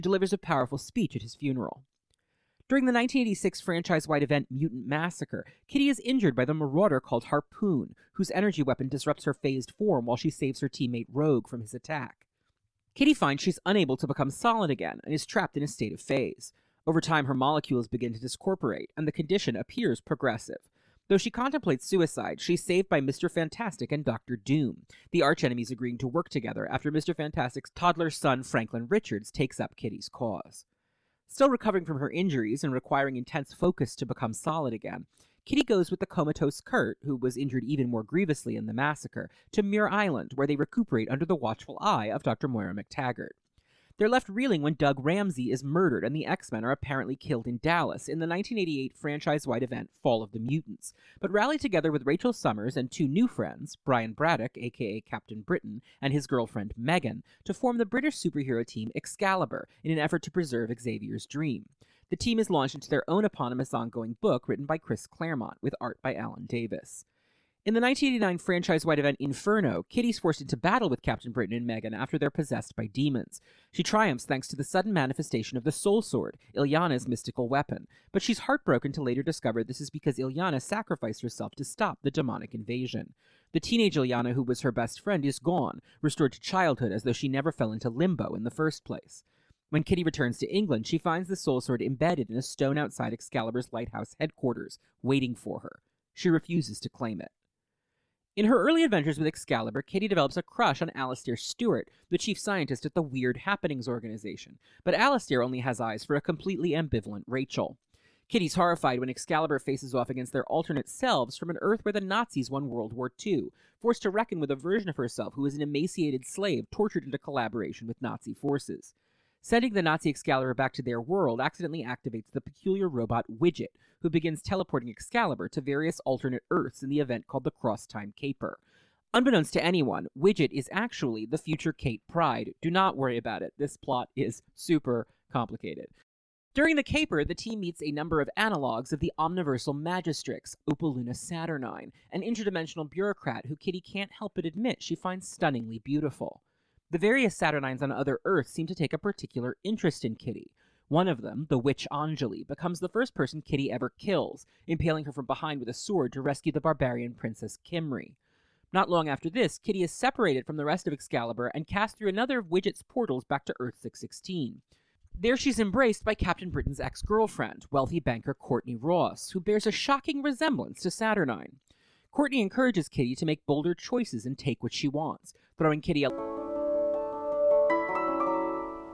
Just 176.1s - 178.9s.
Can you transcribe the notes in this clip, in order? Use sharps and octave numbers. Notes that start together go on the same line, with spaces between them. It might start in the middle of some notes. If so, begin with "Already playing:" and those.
Already playing: C#4 E4
A3
D4
D4
A3
A3 A5
D4
D4
A3
E4 B5
F#3
E6
C#4
D6
F#3